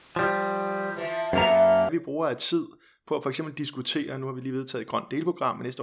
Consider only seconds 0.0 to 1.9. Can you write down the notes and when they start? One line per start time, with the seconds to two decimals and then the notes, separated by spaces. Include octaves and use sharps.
0.16 F3 G3
0.97 E3 F3
1.33 F#2 A#3 B3 A4 E5 A#5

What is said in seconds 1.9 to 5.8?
vi bruger af tid på at for eksempel diskutere, nu har vi lige vedtaget et grønt delprogram, men næste